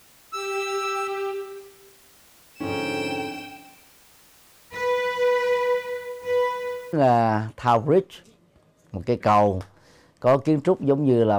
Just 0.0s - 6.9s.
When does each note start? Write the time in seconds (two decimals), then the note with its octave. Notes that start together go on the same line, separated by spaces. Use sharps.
0.33 G4 E6
2.60 F2 G#2 D3 C#4 G5 E7
4.72 B4
6.24 B4